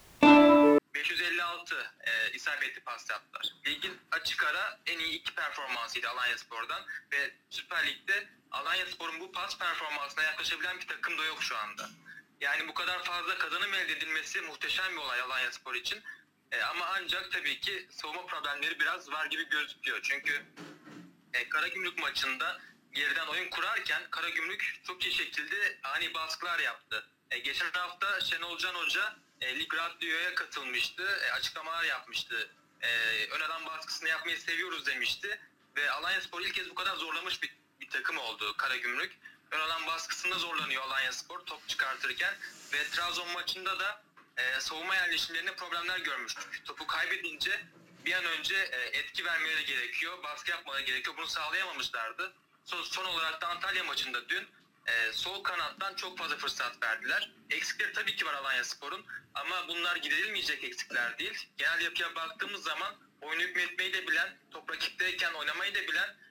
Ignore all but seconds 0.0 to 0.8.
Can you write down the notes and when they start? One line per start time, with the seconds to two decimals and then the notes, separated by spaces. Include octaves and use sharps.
0.23 D4 E4
0.62 A4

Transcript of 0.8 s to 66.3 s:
556 e, isabetli pas yaptılar. Ligin açık ara en iyi iki performansıydı Alanya Spor'dan ve Süper Lig'de Alanya Spor'un bu pas performansına yaklaşabilen bir takım da yok şu anda. Yani bu kadar fazla kazanım elde edilmesi muhteşem bir olay Alanya Spor için. E, ama ancak tabii ki savunma problemleri biraz var gibi gözüküyor. Çünkü e, Karagümrük maçında geriden oyun kurarken Karagümrük çok iyi şekilde ani baskılar yaptı. E, geçen hafta Şenol Can Hoca e, Lig Radyo'ya katılmıştı. E, açıklamalar yapmıştı. E, ön alan baskısını yapmayı seviyoruz demişti. Ve Alanya Spor ilk kez bu kadar zorlamış bir, bir takım oldu Karagümrük. Ön alan baskısında zorlanıyor Alanya Spor top çıkartırken. Ve Trabzon maçında da e, savunma yerleşimlerinde problemler görmüştük. Topu kaybedince bir an önce e, etki vermeleri gerekiyor, baskı yapmaları gerekiyor. Bunu sağlayamamışlardı. Son, son olarak da Antalya maçında dün e, sol kanattan çok fazla fırsat verdiler. Eksikleri tabii ki var Alanya Spor'un ama bunlar giderilmeyecek eksikler değil. Genel yapıya baktığımız zaman oyunu hükmetmeyi de bilen, top rakipteyken oynamayı da bilen